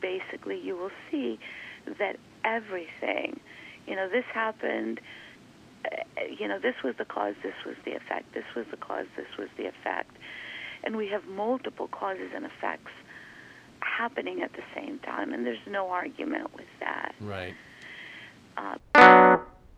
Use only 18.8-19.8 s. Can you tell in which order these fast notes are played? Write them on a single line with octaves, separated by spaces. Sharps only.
D4 B3 F#3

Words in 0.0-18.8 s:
basically you will see that everything, you know, this happened. uh, You know, this was the cause, this was the effect, this was the cause, this was the effect. And we have multiple causes and effects happening at the same time, and there's no argument with that. Right. Uh,